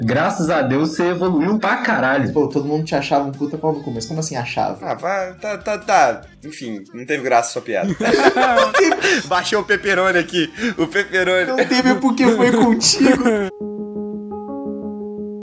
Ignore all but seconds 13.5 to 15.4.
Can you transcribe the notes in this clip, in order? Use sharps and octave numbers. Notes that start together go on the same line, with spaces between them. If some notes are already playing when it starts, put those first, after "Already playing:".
Already playing: G#4
G#3
G#3
G#3
G#3
G#4
C#4
G#3
G#3
G#4
G#3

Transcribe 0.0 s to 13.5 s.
Graças a Deus você evoluiu pra caralho. Pô, todo mundo te achava um puta pau no cu, mas como assim achava? Ah, vai, tá, tá, tá tá. Enfim, não teve graça a sua piada. Baixou o peperoni aqui. O peperoni. Não teve porque foi contigo.